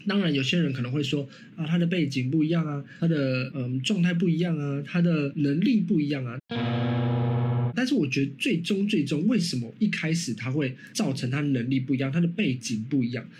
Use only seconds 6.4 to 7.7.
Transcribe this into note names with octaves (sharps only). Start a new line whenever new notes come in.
B2 A#3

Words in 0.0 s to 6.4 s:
当然，有些人可能会说啊，他的背景不一样啊，他的嗯状态不一样啊，他的能力不一样啊。